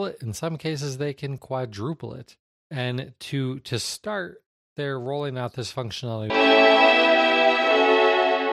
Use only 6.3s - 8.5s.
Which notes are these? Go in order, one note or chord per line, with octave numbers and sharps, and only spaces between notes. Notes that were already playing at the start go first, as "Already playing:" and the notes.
Already playing: A3 C#4 E4 G4
E5
B3 E4 G4
E5
C#4 F#4 A4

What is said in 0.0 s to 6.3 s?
it. In some cases they can quadruple it. And to to start, they're rolling out this functionality